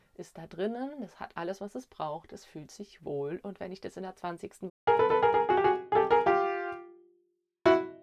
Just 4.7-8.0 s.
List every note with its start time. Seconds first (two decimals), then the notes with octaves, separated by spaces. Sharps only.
4.87 G#4 A#4
4.99 A4 B4
5.10 A4 B4
5.22 G#4 A#4
5.34 G#4 A#4
5.49 F#4 G#4
5.57 G4
5.64 F#4 G#4
5.92 G#4
5.95 G4 A4
6.11 G#4 A#4
6.26 F4 G4
7.66 E4 F#4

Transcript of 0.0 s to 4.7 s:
ist da drinnen, es hat alles, was es braucht, es fühlt sich wohl und wenn ich das in der 20.